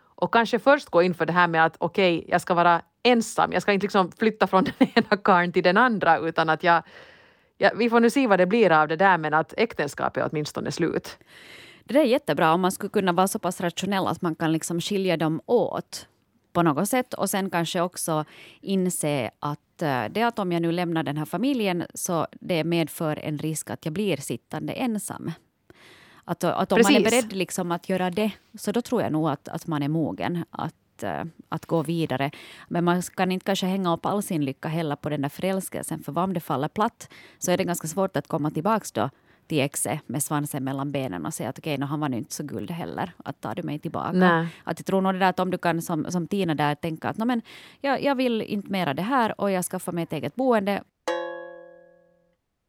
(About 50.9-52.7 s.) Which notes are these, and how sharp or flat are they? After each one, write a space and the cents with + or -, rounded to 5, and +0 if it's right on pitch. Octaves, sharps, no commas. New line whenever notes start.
F3 -30 C#5 +0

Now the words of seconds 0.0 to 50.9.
Och kanske först gå in för det här med att okej, okay, jag ska vara ensam, jag ska inte liksom flytta från den ena karln till den andra, utan att jag, ja, vi får nu se vad det blir av det där, men att äktenskapet är åtminstone slut. Det är jättebra om man skulle kunna vara så pass rationell att man kan liksom skilja dem åt på något sätt och sen kanske också inse att eh, det att om jag nu lämnar den här familjen så det medför en risk att jag blir sittande ensam. Att, att om Precis. man är beredd liksom att göra det, så då tror jag nog att, att man är mogen att, eh, att gå vidare. Men man kan inte kanske hänga upp all sin lycka heller på den där förälskelsen, för om det faller platt så är det ganska svårt att komma tillbaka då till exet med svansen mellan benen och säga att okej, okay, han var nu inte så guld heller. Att tar du mig tillbaka? Nej. Att jag tror nog det där att om du kan som, som Tina där tänka att men, jag, jag vill inte mera det här och jag skaffar mig ett eget boende.